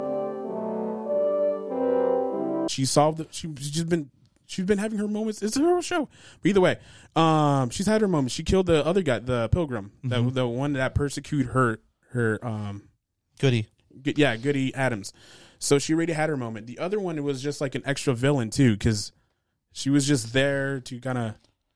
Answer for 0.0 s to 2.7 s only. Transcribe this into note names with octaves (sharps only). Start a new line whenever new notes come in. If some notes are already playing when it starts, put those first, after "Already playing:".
Already playing: D3 A3 C4 G4 D5
B2 F#3 A3
G3 D4 A4 D5
F#2 F#3 C4 G4 B4
D3 G3 C4 E4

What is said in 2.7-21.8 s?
She solved it. She, she's just been she's been having her moments. It's her show. But either way, um, she's had her moment. She killed the other guy, the pilgrim, the the one that persecuted her her um Goody. good, yeah Goody Addams. So she already had her moment. The other one was just like an extra villain too, because she was just there to kind of